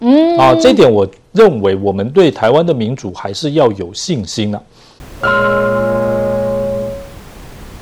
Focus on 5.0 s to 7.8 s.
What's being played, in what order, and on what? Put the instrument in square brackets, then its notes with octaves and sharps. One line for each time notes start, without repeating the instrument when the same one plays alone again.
[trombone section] A#2 G#3 [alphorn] C#5 [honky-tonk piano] C6 E6 F6